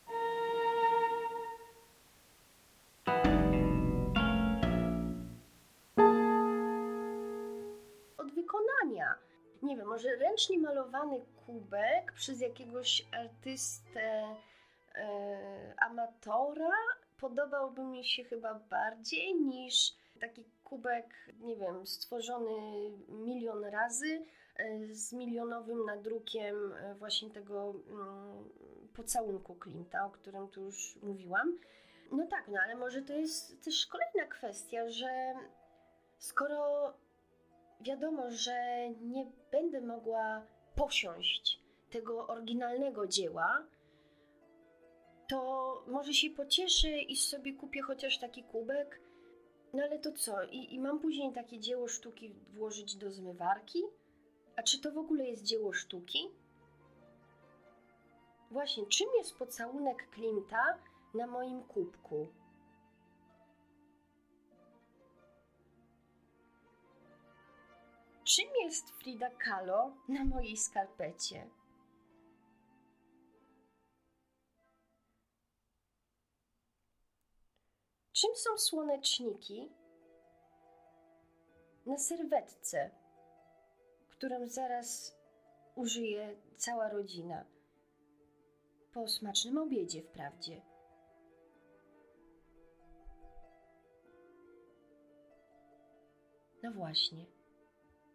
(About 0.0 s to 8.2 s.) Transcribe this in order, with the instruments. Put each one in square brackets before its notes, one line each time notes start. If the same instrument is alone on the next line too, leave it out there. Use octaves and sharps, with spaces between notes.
[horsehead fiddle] A#4 A#5
[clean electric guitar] E3 [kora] B3
[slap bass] F1 C2 G2 [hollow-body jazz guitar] D4 D#4 D5
[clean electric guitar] B2
[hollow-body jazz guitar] A3 [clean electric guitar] C#4 A#4 F5
[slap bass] A#1 [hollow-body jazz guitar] E5
[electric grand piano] A#3 G#4 A5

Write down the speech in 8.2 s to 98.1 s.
od wykonania. Nie wiem, może ręcznie malowany kubek przez jakiegoś artystę e, amatora podobałby mi się chyba bardziej niż taki kubek, nie wiem, stworzony milion razy e, z milionowym nadrukiem e, właśnie tego mm, pocałunku Klimta, o którym tu już mówiłam. No tak, no ale może to jest też kolejna kwestia, że skoro wiadomo, że nie będę mogła posiąść tego oryginalnego dzieła, to może się pocieszę i sobie kupię chociaż taki kubek, no ale to co? I, I mam później takie dzieło sztuki włożyć do zmywarki? A czy to w ogóle jest dzieło sztuki? Właśnie, czym jest pocałunek Klimta na moim kubku? Czym jest Frida Kahlo na mojej skarpecie? Czym są słoneczniki? Na serwetce, którą zaraz użyje cała rodzina. Po smacznym obiedzie, wprawdzie. No właśnie.